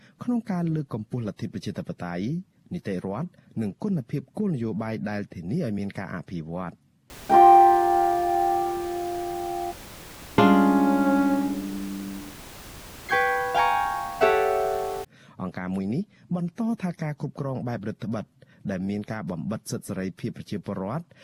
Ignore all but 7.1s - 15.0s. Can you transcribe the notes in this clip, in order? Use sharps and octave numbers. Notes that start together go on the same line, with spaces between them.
F4 G4 A#4 G5
G3 G#3 C#4 D4 F4
B4 G5 C#6 G6 G#6 C7
F5 G5 G#5 A#5 C#6
G4 A4 C#5 E5 F#5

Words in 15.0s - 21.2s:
អង្គការមួយនេះបន្តថាការគ្រប់គ្រងបែបរដ្ឋបတ်ដែលមានការបំបិទសិទ្ធិសេរីភាពប្រជាពលរដ្ឋ